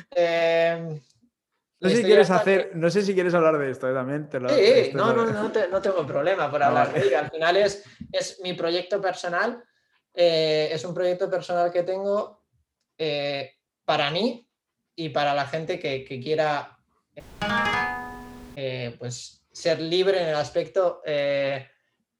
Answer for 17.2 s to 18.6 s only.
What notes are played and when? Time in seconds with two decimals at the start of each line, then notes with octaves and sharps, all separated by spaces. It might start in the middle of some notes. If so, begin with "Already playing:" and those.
17.41 G#3
17.49 A#3
17.57 C4
17.65 G#4
17.73 B3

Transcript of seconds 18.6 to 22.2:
pues, ser libre en el aspecto